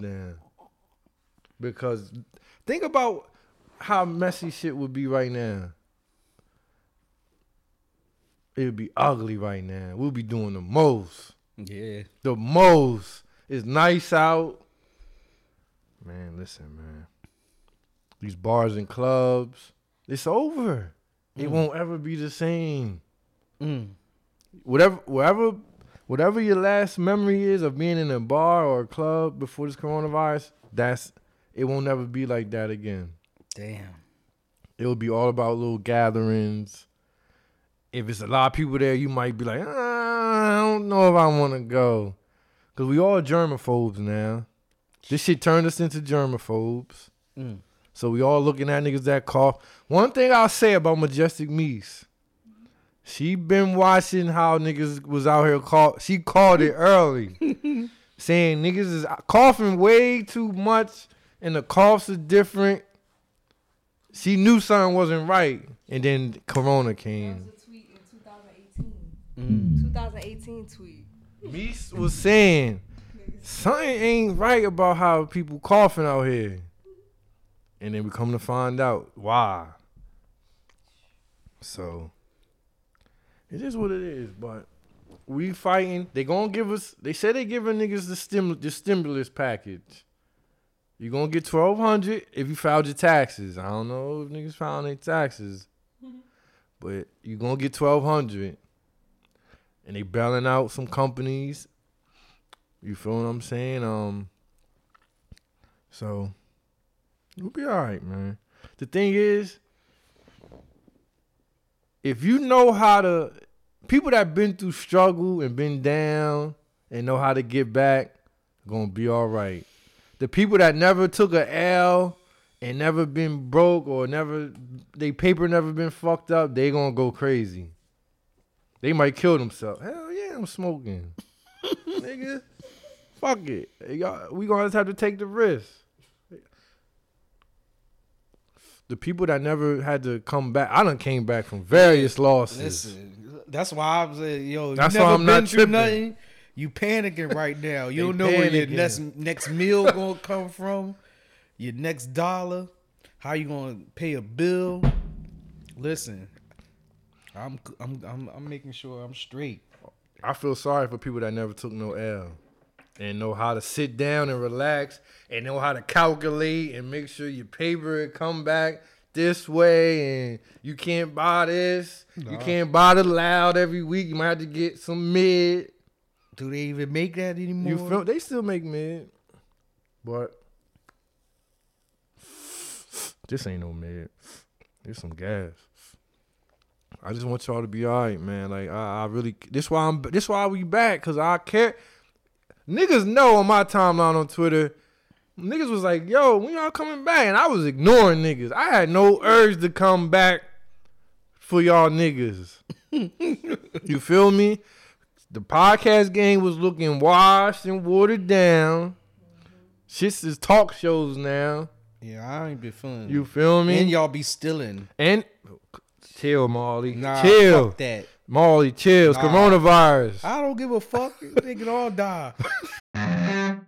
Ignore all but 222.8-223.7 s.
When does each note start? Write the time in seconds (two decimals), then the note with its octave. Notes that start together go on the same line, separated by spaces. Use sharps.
222.95 G#2
223.06 F2
223.17 F2
223.27 G3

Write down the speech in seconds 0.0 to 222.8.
down because think about how messy shit would be right now. It would be ugly right now. We'll be doing the most. yeah, The most. It's nice out. Man, listen, man. These bars and clubs, it's over. It won't ever be the same. Mm. Whatever, wherever, whatever your last memory is of being in a bar or a club before this coronavirus, that's it won't never be like that again. Damn. It will be all about little gatherings. If it's a lot of people there, you might be like, ah, I don't know if I want to go. Because we all germaphobes now. This shit turned us into germaphobes. Mm. So we all looking at niggas that cough. One thing I'll say about Majestic Meese, she been watching how niggas was out here call. She called it early, saying niggas is coughing way too much and the coughs are different. She knew something wasn't right, and then Corona That was came. a tweet in 2018. Mm. 2018 tweet. Meese was saying something ain't right about how people coughing out here, and then we come to find out why. So it is what it is, but we fighting. They gonna give us. They say they giving niggas the stim the stimulus package. You gonna get twelve hundred if you filed your taxes. I don't know if niggas filed their taxes, but you gonna get twelve hundred. And they bailing out some companies. You feel what I'm saying? Um. So we'll be all right, man. The thing is, if you know how to, people that been through struggle and been down and know how to get back, gonna be all right. The people that never took a L and never been broke or never they paper never been fucked up, they gonna go crazy. They might kill themselves. Hell yeah, I'm smoking, nigga. Fuck it. Y'all, we gonna just have to take the risk. The people that never had to come back, I done came back from various losses. Listen, that's why I was like, yo, That's you why never I'm been not through tripping. nothing. You panicking right now. You don't know where your next next meal gonna come from, your next dollar, how you gonna pay a bill. Listen, I'm I'm I'm, I'm making sure I'm straight. I feel sorry for people that never took no L and know how to sit down and relax and know how to calculate and make sure your paper come back this way and you can't buy this. You can't buy the loud every week. You might have to get some mid. Do they even make that anymore? You feel they still make mid. But this ain't no mid. There's some gas. I just want y'all to be alright, man. Like I, I really this why I'm this why we back, cause I care. Niggas know on my timeline on Twitter, niggas was like, yo, when y'all coming back? And I was ignoring niggas. I had no urge to come back for y'all niggas. you feel me? The podcast game was looking washed and watered down. Shit's is talk shows now. yeah, I ain't been feeling. You feel me? and y'all be stealing. And chill, Molly. Nah, chill, fuck that. Molly. Chill. Nah. coronavirus. I don't give a fuck. they can all die.